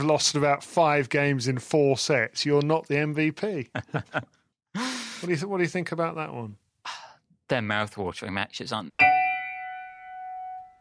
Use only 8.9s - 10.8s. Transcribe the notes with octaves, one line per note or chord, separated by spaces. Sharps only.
F#5 B6 D7 E7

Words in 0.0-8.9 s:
lost about five games in four sets, you're not the MVP. what do you th- What do you think about that one? They're mouth-watering matches, aren't